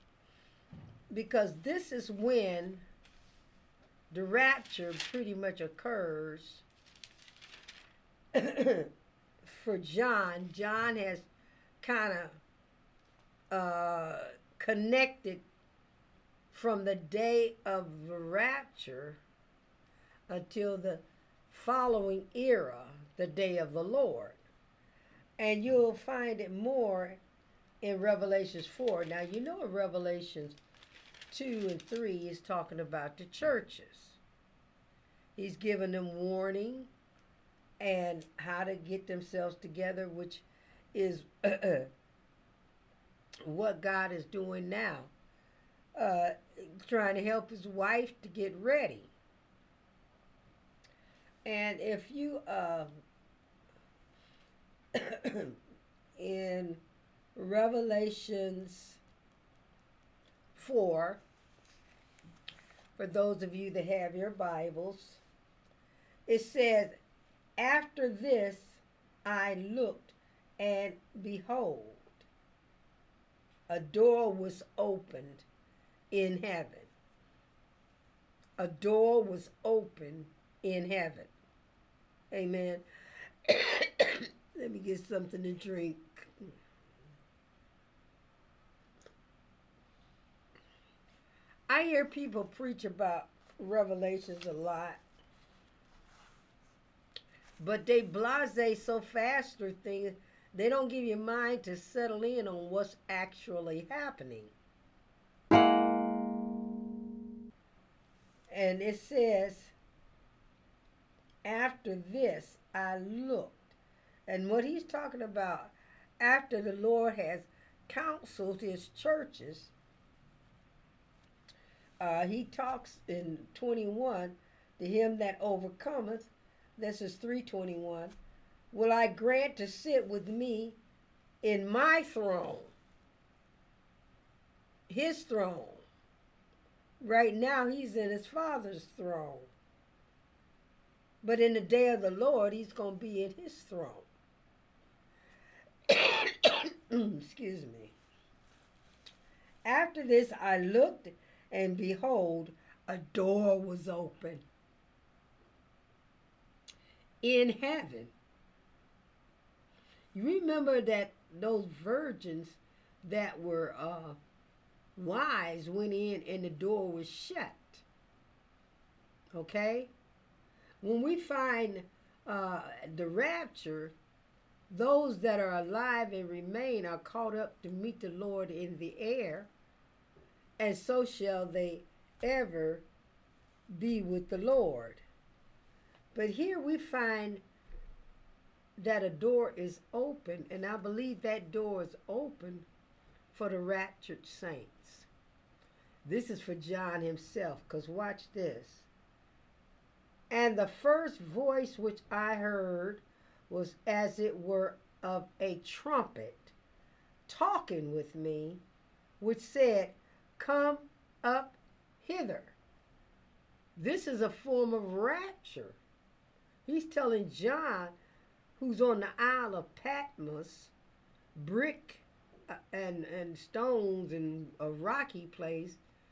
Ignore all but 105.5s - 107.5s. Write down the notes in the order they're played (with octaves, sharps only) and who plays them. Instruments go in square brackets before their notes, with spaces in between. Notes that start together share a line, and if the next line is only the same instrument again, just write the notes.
[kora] G#3 A#3 F#5 [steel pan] E4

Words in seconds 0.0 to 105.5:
because this is when the rapture pretty much occurs for John. John has kind of uh, connected from the day of the rapture until the following era, the day of the Lord. And you'll find it more in Revelations 4. Now, you know in Revelations 2 and 3 is talking about the churches. He's giving them warning and how to get themselves together, which is what God is doing now trying to help his wife to get ready. And if you, uh, in Revelations 4, for those of you that have your Bibles, it says, After this I looked, and behold, a door was opened in heaven. A door was open in heaven. Amen. Let me get something to drink. I hear people preach about revelations a lot. But they blase so fast through things, they don't give you mind to settle in on what's actually happening.